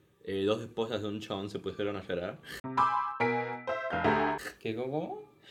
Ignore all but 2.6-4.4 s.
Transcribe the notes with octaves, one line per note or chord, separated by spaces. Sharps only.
C3
G#5 B5 C6 D6 E6 G6
B2 A#4 G#5 B6 D7
C5 E5
F1 F5 G6
D2 A3 G4 G#4 E5 A#5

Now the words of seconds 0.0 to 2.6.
eh, dos esposas de un chabón se pusieron a llorar?